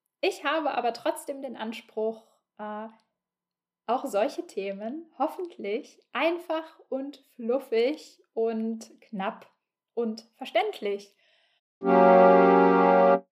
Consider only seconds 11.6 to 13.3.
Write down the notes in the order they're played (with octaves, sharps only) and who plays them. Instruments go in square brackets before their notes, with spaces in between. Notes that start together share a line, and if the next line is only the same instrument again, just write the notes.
[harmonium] F#3 A#3 C#4 G4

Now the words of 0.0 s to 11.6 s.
ich habe aber trotzdem den Anspruch, äh, auch solche Themen hoffentlich einfach und fluffig und knapp und verständlich